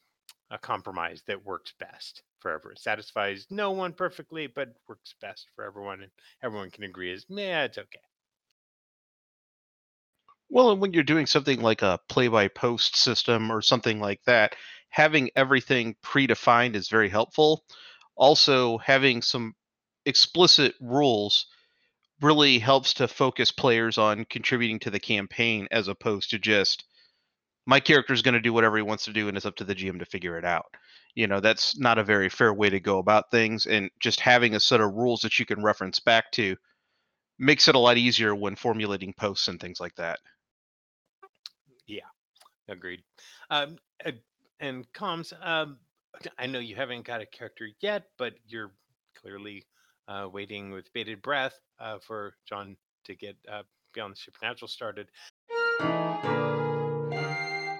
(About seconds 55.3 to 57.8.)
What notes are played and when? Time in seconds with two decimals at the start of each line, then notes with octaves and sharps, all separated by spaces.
55.49 A#4 F6
55.79 E3 A3 D#4 G#4
56.23 A#2 D3 A#3 A#4 B4
57.12 D#3 G4 F5 C7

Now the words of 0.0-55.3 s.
a compromise that works best for everyone. Satisfies no one perfectly but works best for everyone and everyone can agree is yeah it's okay. Well and when you're doing something like a play by post system or something like that having everything predefined is very helpful. Also having some explicit rules really helps to focus players on contributing to the campaign as opposed to just my character is going to do whatever he wants to do and it's up to the GM to figure it out. You know, that's not a very fair way to go about things and just having a set of rules that you can reference back to makes it a lot easier when formulating posts and things like that. Yeah, agreed. Um, and Kaumz, um, I know you haven't got a character yet, but you're clearly uh, waiting with bated breath uh, for John to get uh, Beyond the Supernatural started.